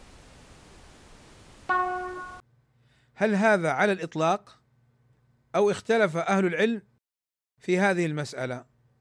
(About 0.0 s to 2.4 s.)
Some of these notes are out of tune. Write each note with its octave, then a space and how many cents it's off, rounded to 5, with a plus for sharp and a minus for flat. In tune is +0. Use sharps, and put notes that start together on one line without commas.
F#4 -25